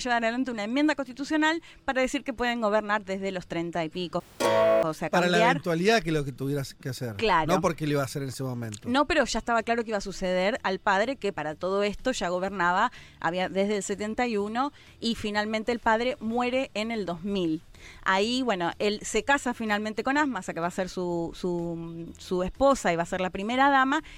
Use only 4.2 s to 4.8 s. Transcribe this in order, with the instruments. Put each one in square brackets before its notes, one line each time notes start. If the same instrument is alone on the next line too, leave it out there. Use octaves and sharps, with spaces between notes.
[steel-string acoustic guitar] A2 E3 A3 C#4 A#4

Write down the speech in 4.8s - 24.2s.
o sea, Para la eventualidad que lo que tuvieras que hacer. Claro. No porque lo iba a hacer en ese momento. No, pero ya estaba claro que iba a suceder al padre que para todo esto ya gobernaba había desde el 71 y finalmente el padre muere muere en el 2000. Ahí, bueno, él se casa finalmente con Asma, o sea que va a ser su, su, su, esposa y va a ser la primera dama,